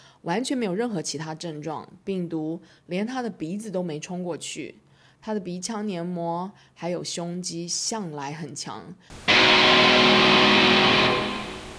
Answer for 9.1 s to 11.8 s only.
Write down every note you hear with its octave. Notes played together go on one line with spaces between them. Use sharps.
G#2 B2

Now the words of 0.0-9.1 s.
完全没有任何其他症状。病毒连他的鼻子都没冲过去。他的鼻腔黏膜还有胸肌向来很强，